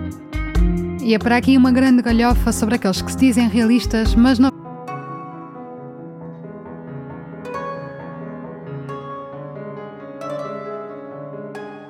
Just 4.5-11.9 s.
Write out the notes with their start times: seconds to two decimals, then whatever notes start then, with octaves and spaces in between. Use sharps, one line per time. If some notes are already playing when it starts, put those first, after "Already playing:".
Already playing: C#3 E3 E4
4.65 B3
4.88 C#3 F#4
5.09 E3
5.31 E4
5.55 B3
5.77 C#3
5.98 E3
6.21 E2
6.44 G#3
6.65 E2
6.87 C#3
7.10 E2
7.32 G#3
7.45 B4
7.54 E2 C#5
7.76 C#3
7.99 E2
8.21 G#3
8.44 E2
8.66 C#3
8.89 G#4 C#5
9.10 C#4
9.33 D3
9.55 G#3
9.77 G#4
10.00 C#4
10.21 D3 E5
10.30 D5
10.39 E5
10.44 G#3
10.66 G#4
10.89 C#4
11.11 D3
11.33 G#3
11.55 G#4 G#5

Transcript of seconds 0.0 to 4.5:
E é para aqui uma grande galhofa sobre aqueles que se dizem realistas, mas na